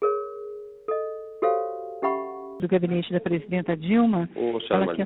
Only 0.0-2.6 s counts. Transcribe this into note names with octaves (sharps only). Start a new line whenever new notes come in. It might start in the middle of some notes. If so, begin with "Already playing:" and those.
G#4 A#4 C#5
A4 D#5
F#4 G4 A4 C5 C#5 F5
C#4 G4 E5 F#5 B5 C#6